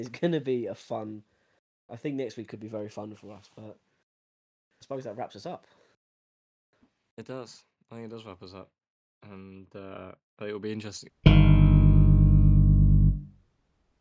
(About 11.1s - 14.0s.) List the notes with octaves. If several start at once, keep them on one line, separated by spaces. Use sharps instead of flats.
G1 D#3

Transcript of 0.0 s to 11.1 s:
It's going to be a fun. I think next week could be very fun for us, but I suppose that wraps us up. It does. I think it does wrap us up, and uh, it will be interesting.